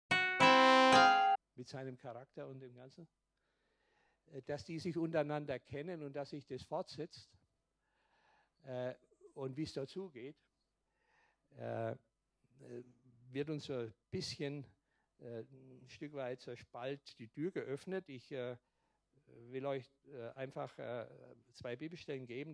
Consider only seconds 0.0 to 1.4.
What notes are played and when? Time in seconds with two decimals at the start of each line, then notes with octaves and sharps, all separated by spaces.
0.11 F#4
0.40 C4 E4 E5
0.92 G#4 F5 G5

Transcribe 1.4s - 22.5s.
mit seinem Charakter und dem Ganzen, äh, dass die sich untereinander kennen und dass sich das fortsetzt äh, und wie es dazu geht, äh, wird uns so ein bisschen äh, ein Stück weit so Spalt die Tür geöffnet. Ich äh, will euch äh, einfach zwei Bibelstellen geben,